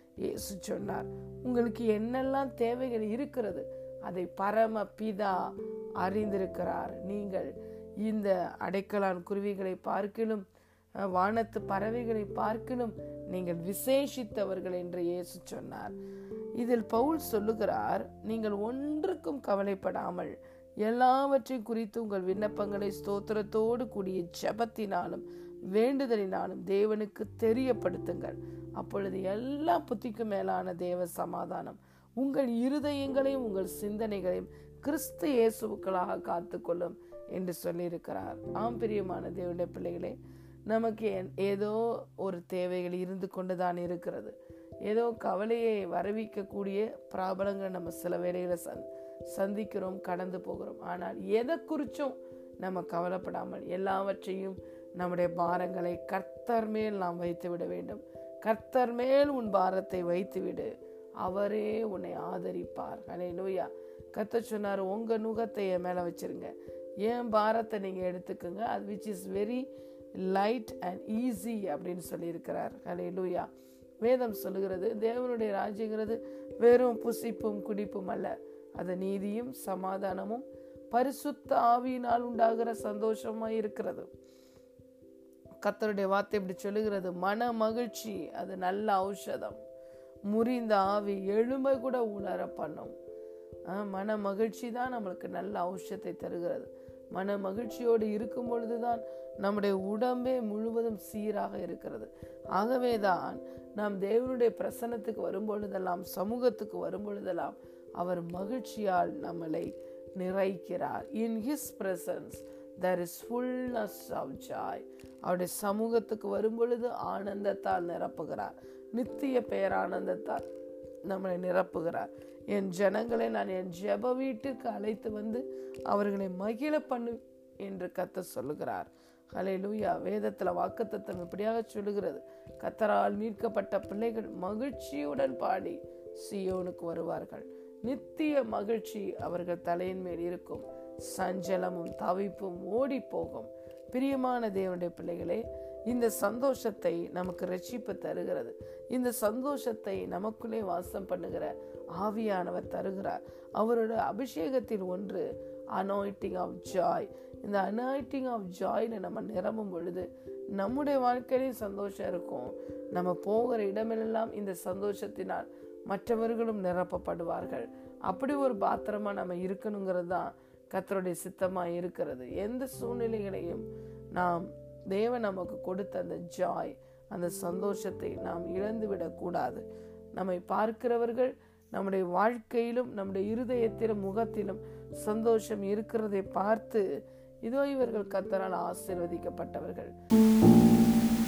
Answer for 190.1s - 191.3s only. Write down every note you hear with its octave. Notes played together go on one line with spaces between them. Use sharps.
A3
A#1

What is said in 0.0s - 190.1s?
இயேசு சொன்னார். உங்களுக்கு என்னெல்லாம் தேவைகள் இருக்கிறது அதை பரம பிதா அறிந்திருக்கிறார். நீங்கள் இந்த அடைக்கலான் குருவிகளை பார்க்கிலும் வானத்து பறவைகளை பார்க்கணும். நீங்கள் விசேஷித்தவர்கள் என்று இயேசு சொன்னார். இதில் பவுல் சொல்லுகிறார் நீங்கள் ஒன்றுக்கும் கவலைப்படாமல் எல்லாவற்றையும் குறித்து உங்கள் விண்ணப்பங்களை ஸ்தோத்திரத்தோடு கூடிய ஜபத்தினாலும் வேண்டுதலினாலும் தேவனுக்கு தெரியப்படுத்துங்கள். அப்பொழுது எல்லா புத்திக்கும் மேலான தேவ சமாதானம் உங்கள் இருதயங்களையும் உங்கள் சிந்தனைகளையும் கிறிஸ்து இயேசுக்களாக காத்துக்கொள்ளும் என்று சொல்லியிருக்கிறார். ஆம் பிரியமான தேவனுடைய பிள்ளைகளே நமக்கு ஏதோ ஒரு தேவைகள் இருந்து கொண்டுதான் இருக்கிறது. ஏதோ கவலையை வரவிக்கக்கூடிய பிராபலங்களை நம்ம சில வேலைகளை சந் சந்திக்கிறோம் கடந்து போகிறோம். ஆனால் எதை குறிச்சும் நம்ம கவலைப்படாமல் எல்லாவற்றையும் நம்முடைய பாரங்களை கர்த்தர் மேல் நாம் வைத்து விட வேண்டும். கர்த்தர் மேல் உன் பாரத்தை வைத்து விடு அவரே உன்னை ஆதரிப்பார். அலே நோயா கத்த சொன்னார் உங்கள் நுகத்தை என் மேலே வச்சிருங்க. ஏன் பாரத்தை நீங்கள் எடுத்துக்கோங்க. அது which is very light and easy அப்படின்னு சொல்லியிருக்கிறார். ஹலே லூயா வேதம் சொல்லுகிறது தேவனுடைய ராஜ்யங்கிறது வெறும் புசிப்பும் குடிப்பும் அல்ல. அது நீதியும் சமாதானமும் பரிசுத்த ஆவியினால் உண்டாகிற சந்தோஷமா இருக்கிறது. கத்தருடைய வார்த்தை இப்படி சொல்லுகிறது மன மகிழ்ச்சி அது நல்ல ஔஷதம். முறிந்த ஆவி எலும்பை கூட உணர பண்ணும் மன மகிழ்ச்சி தான் நம்மளுக்கு நல்ல ஔஷத்தை தருகிறது. மன மகிழ்ச்சியோடு இருக்கும் பொழுதுதான் நம்முடைய உடம்பே முழுவதும் சீராக இருக்கிறது. ஆகவே தான் நாம் தேவனுடைய பிரசனத்துக்கு வரும் பொழுதெல்லாம் சமூகத்துக்கு வரும் பொழுதெல்லாம் அவர் மகிழ்ச்சியால் நம்மளை நிறைக்கிறார். In his presence there is fullness of joy அவருடைய சமூகத்துக்கு வரும் பொழுது ஆனந்தத்தால் நிரப்புகிறார். நித்திய பேரானந்தத்தால். நம்மளை நிரப்புகிறார். என் ஜனங்களை நான் என் ஜெப வீட்டுக்கு அழைத்து வந்து அவர்களை மகிழ பண்ணு என்று கத்த சொல்லுகிறார். ஹலே லூயா வேதத்துல வாக்குத்தத்தம் இப்படியாக சொல்லுகிறது. கத்தரால் மீட்கப்பட்ட பிள்ளைகள் மகிழ்ச்சியுடன் பாடி சியோனுக்கு வருவார்கள். நித்திய மகிழ்ச்சி அவர்கள் தலையின் மேல் இருக்கும். சஞ்சலமும் தவிப்பும் ஓடி போகும் பிரியமான தேவனுடைய பிள்ளைகளே இந்த சந்தோஷத்தை நமக்கு ரட்சிப்பு தருகிறது. இந்த சந்தோஷத்தை நமக்குள்ளே வாசம் பண்ணுகிற ஆவியானவர் தருகிறார். அவரோட அபிஷேகத்தில் ஒன்று அனாயிட்டிங் ஆஃப் ஜாய் இந்த அனாயிட்டிங் ஆஃப் ஜாய்ல நம்ம நிரம்பும் பொழுது நம்முடைய வாழ்க்கையிலையும் சந்தோஷம் இருக்கும். நம்ம போகிற இடமெல்லாம் இந்த சந்தோஷத்தினால் மற்றவர்களும் நிரப்பப்படுவார்கள். அப்படி ஒரு பாத்திரமா நம்ம இருக்கணுங்கிறது தான் கத்தருடைய சித்தமாக இருக்கிறது. எந்த சூழ்நிலைகளையும் நாம் தேவன் நமக்கு கொடுத்த அந்த ஜாய் அந்த சந்தோஷத்தை நாம் இழந்து விடக்கூடாது நம்மை பார்க்கிறவர்கள் நம்முடைய வாழ்க்கையிலும் நம்முடைய இருதயத்திலும் முகத்திலும் சந்தோஷம் இருக்கிறதை பார்த்து இதோ இவர்கள் கத்தரால் ஆசீர்வதிக்கப்பட்டவர்கள்.